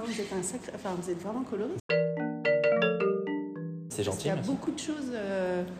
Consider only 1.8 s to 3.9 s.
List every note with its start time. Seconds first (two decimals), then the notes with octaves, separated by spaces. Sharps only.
1.89 E3 A#4 D5
2.17 A#3 D4
2.44 D3 A#4 D5
2.64 A#4 D5
2.72 F3 A3
2.82 A4 C#5
3.00 G3 G4 A#4
3.27 D4
3.56 E3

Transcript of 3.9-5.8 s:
C'est gentil, qu'il y a merci. beaucoup de choses.